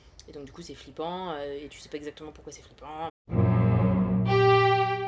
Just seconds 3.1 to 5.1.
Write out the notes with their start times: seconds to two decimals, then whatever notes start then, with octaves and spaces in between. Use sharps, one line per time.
3.30 A#1 F#2
4.28 G4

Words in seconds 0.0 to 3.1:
Et donc du coup c'est flippant, euh, et tu sais pas exactement pourquoi c'est flippant,